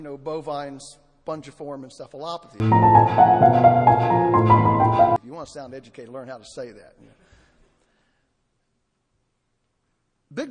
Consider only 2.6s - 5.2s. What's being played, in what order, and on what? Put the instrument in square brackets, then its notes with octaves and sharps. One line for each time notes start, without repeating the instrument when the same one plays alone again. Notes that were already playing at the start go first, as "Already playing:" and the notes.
Already playing: [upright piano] A2
F3 A#5
A5
A#2 G#5
F3 F#5
B2 F5
F5
A#2 G#5
F3 A#5
A2 C6
B5
E3
B5
A#2 G5
F5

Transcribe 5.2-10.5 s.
If you want to sound educated, learn how to say that. Big